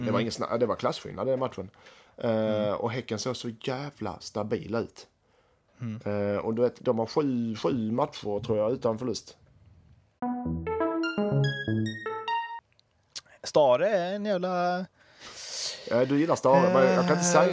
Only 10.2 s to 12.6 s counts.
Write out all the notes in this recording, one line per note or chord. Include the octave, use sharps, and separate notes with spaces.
B3
E2
A4
E4
F6
G#3
C#3
G#6
A2
A#6
A4
A#5